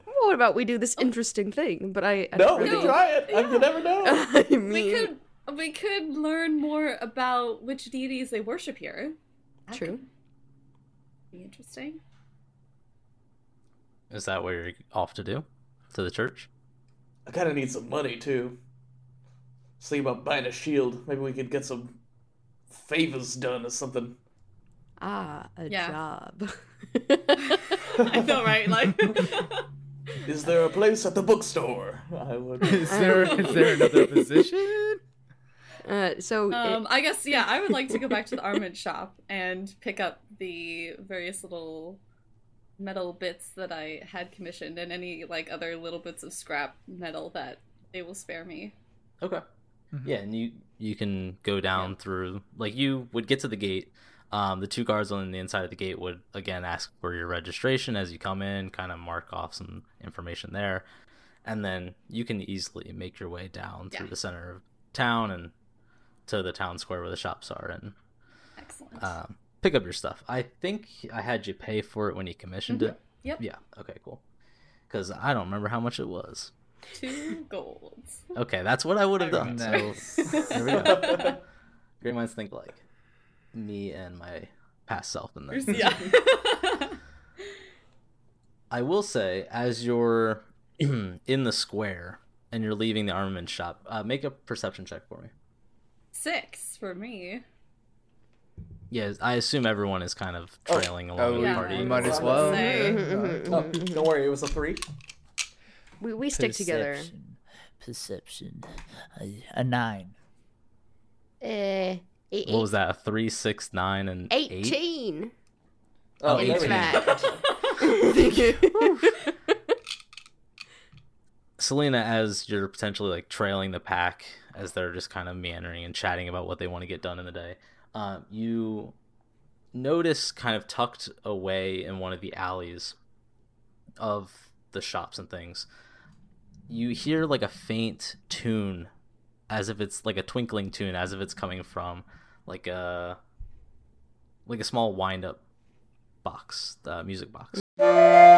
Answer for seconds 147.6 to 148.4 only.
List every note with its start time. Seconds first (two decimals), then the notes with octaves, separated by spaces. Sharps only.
147.79 F3 D5
147.95 E5
148.13 F5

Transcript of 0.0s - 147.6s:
What about we do this interesting thing? But I, I no, don't we can try it. I You never know. I mean, We could we could learn more about which deities they worship here. That True. Be interesting. Is that what you're off to do? To the church? I kind of need some money too. Just thinking about buying a shield. Maybe we could get some favors done or something. ah, a Yeah. job. I know, right? Like, Is there a place at the bookstore? I would. Is there is there another position? uh, so, it- um, I guess yeah. I would like to go back to the armament shop and pick up the various little metal bits that I had commissioned and any like other little bits of scrap metal that they will spare me. Okay. Mhm. Yeah, and you you can go down through like you would get to the gate. Um, the two guards on the inside of the gate would again ask for your registration as you come in, kind of mark off some information there, and then you can easily make your way down through the center of town and to the town square where the shops are and Excellent. um, pick up your stuff. I think I had you pay for it when you commissioned it. Yep. Yeah. Okay. Cool. Because I don't remember how much it was. Two golds. Okay, that's what I would have done. Nice. So there we go. Great minds think alike. Me and my past self in this. Yeah. I will say, as you're in the square and you're leaving the armament shop, uh, make a perception check for me. Six for me. Yeah, I assume everyone is kind of Oh. trailing along Oh, the Yeah. party. we might as well. would say- Mhm, Oh, don't worry, it was a three. we, we stick together. Perception. Perception. A, a nine. Eh, eight, What was that? A three, six, nine, and 18. Oh, Oh, In there we go. fact. Selena, as you're potentially like trailing the pack as they're just kind of meandering and chatting about what they want to get done in the day, uh, you notice kind of tucked away in one of the alleys of the shops and things, you hear like a faint tune, as if it's like a twinkling tune, as if it's coming from like a like a small wind up box, the music box.